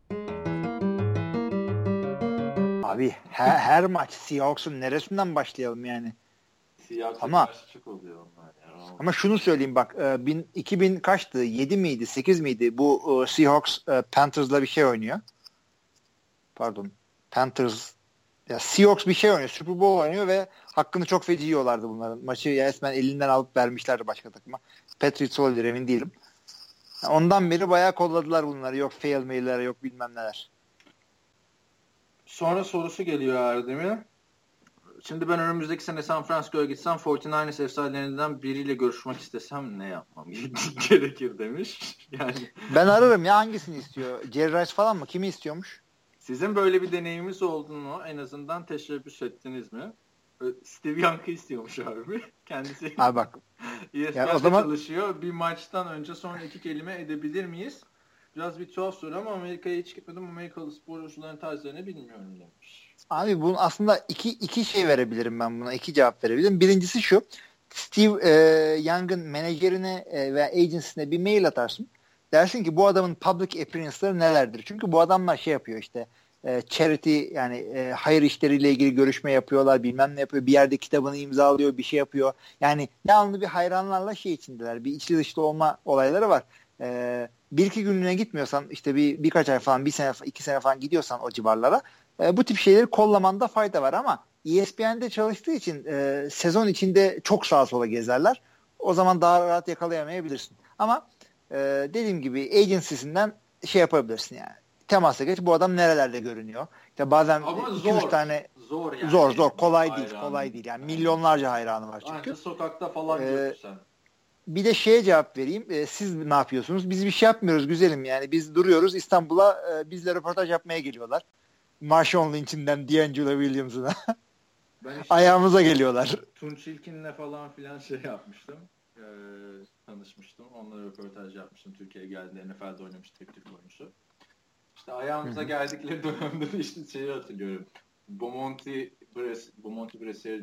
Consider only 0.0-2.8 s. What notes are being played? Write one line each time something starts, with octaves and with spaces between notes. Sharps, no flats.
G#3
E2
E3
A#3
G3
G#2
E3
A#3
G3
G#2
G3
C#3
A#3
C#3
G3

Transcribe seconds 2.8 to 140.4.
Abi her, her maç Seahawks'un neresinden başlayalım yani? Seahawks'a ama, karşı oluyor onlar. Yani. Ama şunu söyleyeyim bak 2000 e, kaçtı? 7 miydi? 8 miydi? Bu e, Seahawks e, Panthers'la bir şey oynuyor. Pardon. Panthers ya Seahawks bir şey oynuyor. Super Bowl oynuyor ve hakkını çok feci yiyorlardı bunların. Maçı resmen elinden alıp vermişlerdi başka takıma. Patriots olabilir emin değilim. Ondan beri bayağı kolladılar bunları. Yok fail mailler yok bilmem neler. Sonra sorusu geliyor Erdem'e. Şimdi ben önümüzdeki sene San Francisco'ya gitsem 49ers efsanelerinden biriyle görüşmek istesem ne yapmam gerekir demiş. Yani Ben ararım ya hangisini istiyor? Jerry Rice falan mı? Kimi istiyormuş? Sizin böyle bir deneyiminiz oldu mu? En azından teşebbüs ettiniz mi? Steve Young'ı istiyormuş abi. Kendisi abi bak. ESPN'de o zaman... çalışıyor. Bir maçtan önce sonra iki kelime edebilir miyiz? Biraz bir tuhaf soru ama Amerika'ya hiç gitmedim. Amerikalı sporcuların tarzlarını bilmiyorum demiş. Abi bunun aslında iki, iki şey verebilirim ben buna. iki cevap verebilirim. Birincisi şu. Steve e, Young'ın menajerine e, veya agency'sine bir mail atarsın. Dersin ki bu adamın public appearance'ları nelerdir? Çünkü bu adamlar şey yapıyor işte e, charity yani e, hayır işleriyle ilgili görüşme yapıyorlar bilmem ne yapıyor bir yerde kitabını imzalıyor bir şey yapıyor. Yani devamlı bir hayranlarla şey içindeler bir içli dışlı olma olayları var. E, bir iki günlüğüne gitmiyorsan işte bir birkaç ay falan bir sene iki sene falan gidiyorsan o civarlara e, bu tip şeyleri kollamanda fayda var. Ama ESPN'de çalıştığı için e, sezon içinde çok sağa sola gezerler. O zaman daha rahat yakalayamayabilirsin. Ama e, dediğim gibi agency'sinden şey yapabilirsin yani temasa geç bu adam nerelerde görünüyor. İşte bazen Ama iki zor, üç tane zor yani. Zor zor kolay hayranı. değil kolay değil yani milyonlarca hayranı var çünkü. Anca sokakta falan ee, sen. Bir de şeye cevap vereyim. Ee, siz ne yapıyorsunuz? Biz bir şey yapmıyoruz güzelim yani. Biz duruyoruz İstanbul'a e, bizle röportaj yapmaya geliyorlar. Marshawn Lynch'inden D'Angelo Williams'ına. Ben işte Ayağımıza geliyorlar. Tunç İlkin'le falan filan şey yapmıştım. Ee, tanışmıştım. Onunla röportaj yapmıştım. Türkiye'ye geldiğinde NFL'de oynamış tek Türk oyuncusu. İşte ayağımıza geldikleri dönemde de işte şeyi hatırlıyorum. Bomonti Bres, Bomonti Breseri